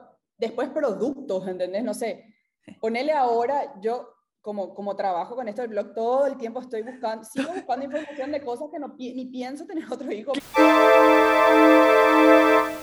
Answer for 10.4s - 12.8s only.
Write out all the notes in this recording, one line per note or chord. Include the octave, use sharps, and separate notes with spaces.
D#4 A4 C5 E5 A5 D6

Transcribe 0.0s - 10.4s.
después productos, ¿entendés? No sé, ponele ahora, yo como, como trabajo con esto del blog, todo el tiempo estoy buscando, sigo buscando información de cosas que no, pi- ni pienso tener otro hijo más.